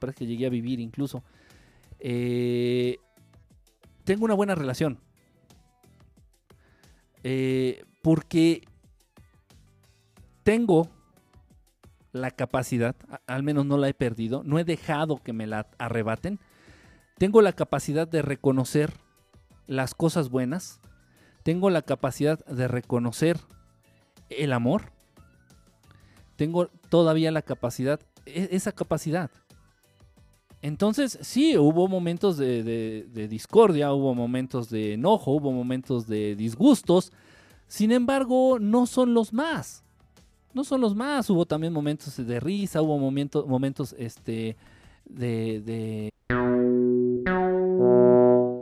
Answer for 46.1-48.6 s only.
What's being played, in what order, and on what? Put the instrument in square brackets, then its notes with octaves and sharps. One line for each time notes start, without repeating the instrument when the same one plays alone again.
[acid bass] B2
F#3
[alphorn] B2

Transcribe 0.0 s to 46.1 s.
parejas que llegué a vivir incluso, eh, tengo una buena relación. Eh, porque tengo la capacidad, al menos no la he perdido, no he dejado que me la arrebaten, tengo la capacidad de reconocer las cosas buenas, tengo la capacidad de reconocer el amor, tengo todavía la capacidad, e, esa capacidad. Entonces, sí, hubo momentos de, discordia, hubo momentos de enojo, hubo momentos de disgustos. Sin embargo, no son los más. No son los más. Hubo también momentos de risa, hubo momentos, momentos este, de,